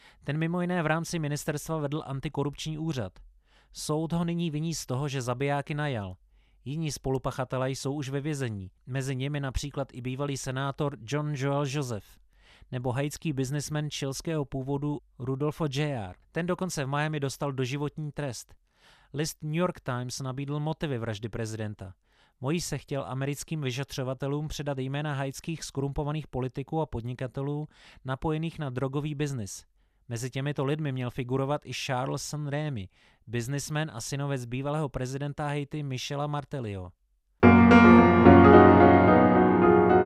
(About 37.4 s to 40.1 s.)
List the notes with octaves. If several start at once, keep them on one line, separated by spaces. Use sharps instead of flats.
F#2 A#3
A#3
F3
A#3
F#2 C#4 F4
G#4
D#4 F#4
F3
C#4 F4
F#2 B3 D#4
D#4 F#4
F3
F4 G#4
D#4 F#4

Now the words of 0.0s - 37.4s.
Ten mimo jiné v rámci ministerstva vedl antikorupční úřad. Soud ho nyní viní z toho, že zabijáky najal. Jiní spolupachatelé jsou už ve vězení, mezi nimi například i bývalý senátor John Joel Joseph nebo haitský biznismen čilského původu Rudolfo J.R. Ten dokonce v Miami dostal doživotní trest. List New York Times nabídl motivy vraždy prezidenta. Mojí se chtěl americkým vyšetřovatelům předat jména haitských skorumpovaných politiků a podnikatelů napojených na drogový biznis. Mezi těmito lidmi měl figurovat i Charles Sanremy, biznismen a synovec bývalého prezidenta Haiti Michela Martelio.